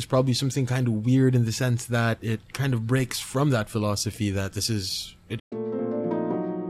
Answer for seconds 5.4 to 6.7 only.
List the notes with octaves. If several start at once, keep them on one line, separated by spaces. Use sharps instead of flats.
A#2 A3
C4
A#2
D4
F3
D#4
F#3 D#4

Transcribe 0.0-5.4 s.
probably something kind of weird in the sense that it kind of breaks from that philosophy that this is it,